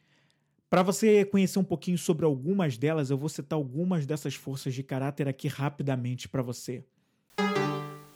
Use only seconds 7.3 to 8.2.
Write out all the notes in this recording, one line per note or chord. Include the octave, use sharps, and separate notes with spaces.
G3 G#4
D3 G4